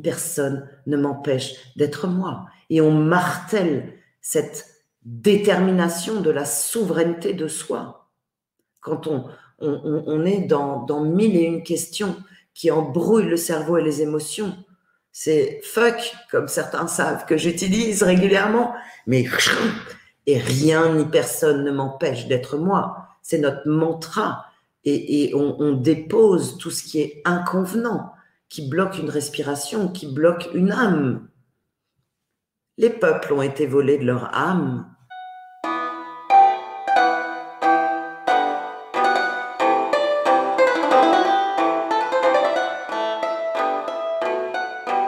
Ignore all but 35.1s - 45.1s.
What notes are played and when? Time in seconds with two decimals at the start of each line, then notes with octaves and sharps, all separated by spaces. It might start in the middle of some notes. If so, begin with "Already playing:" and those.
Already playing: F#5
35.64 E3 B3
36.30 B2 A3 G5
36.87 G5
36.96 E3 B3 F#5
37.62 E3 B3 G5
38.27 D3 G3 B3 F#5
38.94 B2 G3 B3
39.04 F#5
39.16 F#5
39.60 C3 E3 A3
39.93 D5
40.25 C3 E3 G3
40.58 C5
40.67 B4
40.75 E4
40.83 D4
40.91 D3 G3 B3 C4
41.03 E4
41.13 F#4
41.25 G4
41.57 C3 E3 A3
41.91 A4
42.01 B4
42.12 C5
42.23 C3 E3 A3 C5
42.34 D5
42.45 E5
42.56 F#5
42.89 E3 A3
43.23 E5
43.55 D3 G3 B3
43.88 E5
44.21 B2 A3
44.54 F#5
44.87 B2 G3 B3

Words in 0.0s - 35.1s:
personne ne m'empêche d'être moi. Et on martèle cette détermination de la souveraineté de soi. Quand on, on, est dans, mille et une questions qui embrouillent le cerveau et les émotions, c'est fuck, comme certains savent, que j'utilise régulièrement, mais et rien ni personne ne m'empêche d'être moi. C'est notre mantra. Et, on, dépose tout ce qui est inconvenant, qui bloque une respiration, qui bloque une âme. Les peuples ont été volés de leur âme